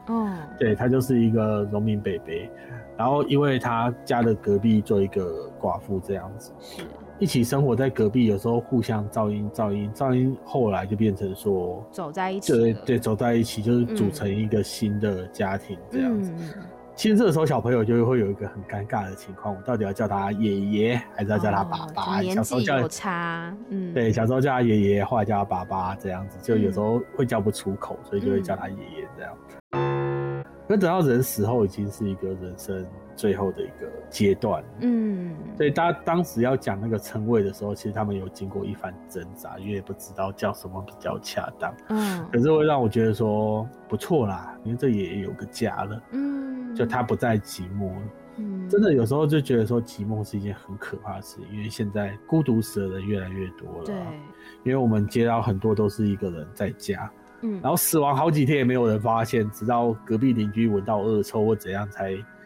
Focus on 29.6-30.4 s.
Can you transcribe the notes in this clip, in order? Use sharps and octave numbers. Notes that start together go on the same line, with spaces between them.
C#2 F4 A5